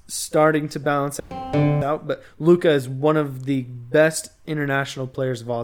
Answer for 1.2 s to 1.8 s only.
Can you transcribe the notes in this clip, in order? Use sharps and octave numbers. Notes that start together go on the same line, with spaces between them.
C4
D3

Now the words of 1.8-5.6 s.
out, but Luka is one of the best international players of all